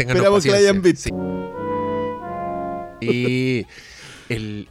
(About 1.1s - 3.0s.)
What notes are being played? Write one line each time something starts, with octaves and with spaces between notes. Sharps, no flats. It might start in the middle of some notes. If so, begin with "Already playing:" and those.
Already playing: F#2 D3 F#3
A#4
G2 E3 A3 B4
F#2 C#3 F3 G#3 F4